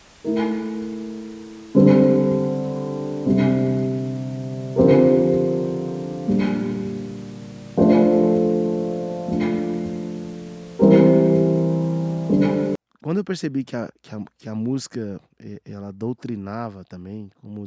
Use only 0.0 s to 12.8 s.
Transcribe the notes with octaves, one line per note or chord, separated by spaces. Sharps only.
A3 E4 A#4
D3 G3 C4
C3 G3 D4
D3 F3 C4 G4 A#4
A#2 G3 D4 G4
F3 A3 D4 A4 C5
F3 A3 D4 F4
E3 G3 C4 G4 A#4
D3 G3 D4 A4 C5